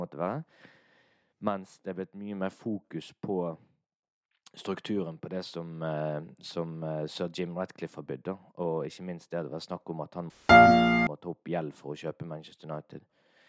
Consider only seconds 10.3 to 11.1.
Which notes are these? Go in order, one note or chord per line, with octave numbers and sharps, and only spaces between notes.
A#1 F5
A#1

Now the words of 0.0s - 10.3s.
måtte være. Mens det er blitt mye mer fokus på strukturen på det som, eh, som sir Jim Ratcliffe har bydd, og ikke minst det det var snakk om at han